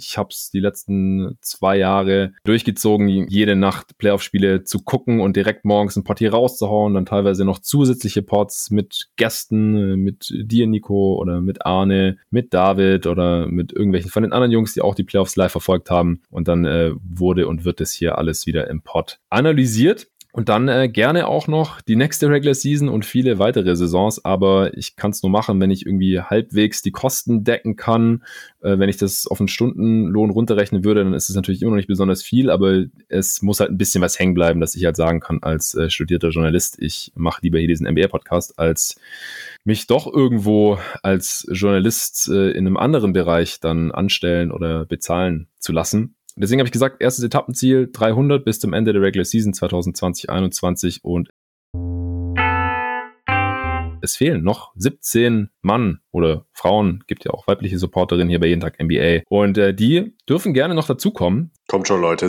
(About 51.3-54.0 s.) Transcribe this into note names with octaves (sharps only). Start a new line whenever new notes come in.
F2
B3 A4
G2 C4 G4
E2